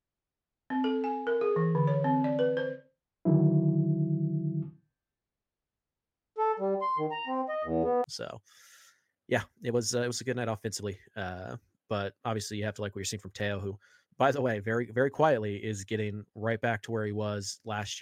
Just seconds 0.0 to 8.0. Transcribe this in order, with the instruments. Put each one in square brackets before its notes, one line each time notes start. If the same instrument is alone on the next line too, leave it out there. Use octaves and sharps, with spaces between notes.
[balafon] C4
A4
G#5
A#4
G#4
E3
D3
C#5
C4
D5
B4
C5
[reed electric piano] D3 D#3 F#3 E4
[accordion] A4
G3
C6
D#3
A#5
C4
D#5
E2
B3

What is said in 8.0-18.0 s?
So, yeah, it was uh, it was a good night offensively. Uh, but obviously, you have to like what you're seeing from Teo, who, by the way, very very quietly is getting right back to where he was last